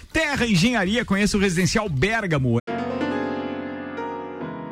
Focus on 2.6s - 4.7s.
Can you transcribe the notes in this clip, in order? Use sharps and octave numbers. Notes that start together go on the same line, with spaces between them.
F#2 C#3 F#3 A3 A#3
B3
C4
D4
G#4
A#4
E2 C#3 E3 G#3